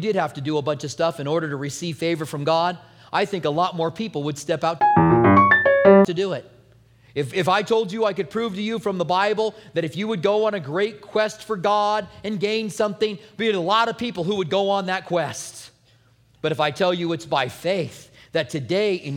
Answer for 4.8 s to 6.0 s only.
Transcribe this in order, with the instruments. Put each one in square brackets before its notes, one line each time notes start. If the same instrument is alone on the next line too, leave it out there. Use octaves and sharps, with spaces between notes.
[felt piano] G#5
E2
A#2
G2
C#6
A6
C#5
G3